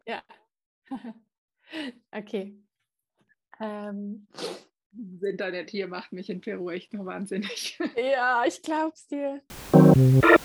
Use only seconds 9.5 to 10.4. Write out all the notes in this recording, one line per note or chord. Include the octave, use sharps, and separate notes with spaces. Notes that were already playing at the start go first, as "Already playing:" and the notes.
D#3 F#3 C4
C3
E4 F4 A4 A#4 D5 D#5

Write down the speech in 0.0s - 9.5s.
Ja. okay. Ähm. Das Internet hier macht mich in Peru echt nur wahnsinnig. Ja, ich glaub's dir.